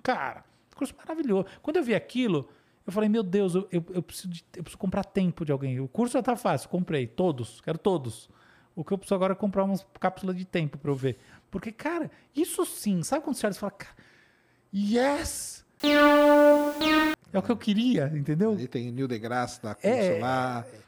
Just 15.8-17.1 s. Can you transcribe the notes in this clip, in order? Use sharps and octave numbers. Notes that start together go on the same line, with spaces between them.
D4
D#4